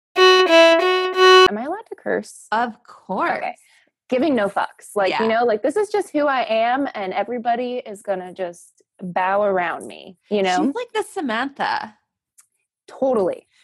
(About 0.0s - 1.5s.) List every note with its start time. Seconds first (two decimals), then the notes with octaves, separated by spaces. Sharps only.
0.17 F#4
0.49 E4
0.82 F#4
1.15 F#4